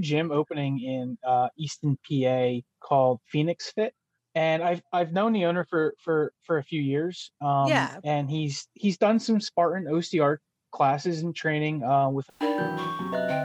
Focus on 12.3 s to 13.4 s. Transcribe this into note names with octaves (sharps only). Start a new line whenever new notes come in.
D4 D#4 A#4 D5 G5 B5
G#1 E3 F#3 G6
C#6
F#2 C3
B4 D#5 E5 F#6
D3 C4 G5